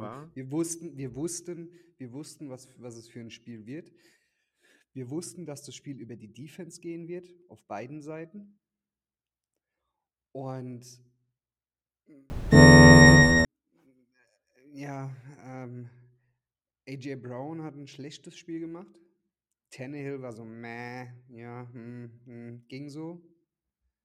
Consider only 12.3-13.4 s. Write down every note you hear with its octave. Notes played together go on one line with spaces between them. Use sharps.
E2 D3 A#6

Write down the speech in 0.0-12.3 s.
Aber wir wussten, wir wussten, wir wussten, was, was es für ein Spiel wird. Wir wussten, dass das Spiel über die Defense gehen wird, auf beiden Seiten. Und